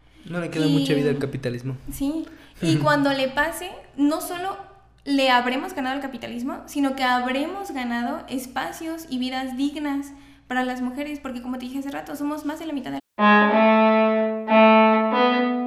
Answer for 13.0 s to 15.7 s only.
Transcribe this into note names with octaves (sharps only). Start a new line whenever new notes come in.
G#3
A3
A3
B3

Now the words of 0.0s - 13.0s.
No le queda Y- mucha vida al capitalismo. Sí, y cuando le pase, no solo le habremos ganado al capitalismo, sino que habremos ganado espacios y vidas dignas para las mujeres, porque como te dije hace rato, somos más de la mitad de